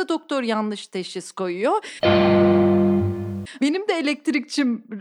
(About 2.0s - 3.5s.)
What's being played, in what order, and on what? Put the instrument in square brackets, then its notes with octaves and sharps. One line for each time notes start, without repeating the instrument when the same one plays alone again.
[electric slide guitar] G2 F4 B4 D#5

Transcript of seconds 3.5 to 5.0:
Benim de elektrikçim